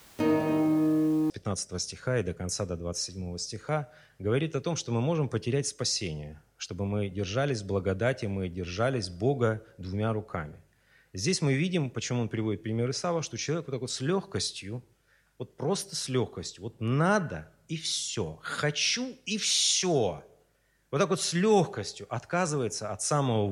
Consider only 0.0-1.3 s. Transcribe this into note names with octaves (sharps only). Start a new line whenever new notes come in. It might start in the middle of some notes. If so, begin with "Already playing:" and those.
D#3 E3 D#4
G3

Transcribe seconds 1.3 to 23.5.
15 стиха и до конца, до 27 стиха, говорит о том, что мы можем потерять спасение, чтобы мы держались благодати, мы держались Бога двумя руками. Здесь мы видим, почему он приводит пример Исава, что человек вот так вот с легкостью, вот просто с легкостью, вот надо и все, хочу и все. Вот так вот с легкостью отказывается от самого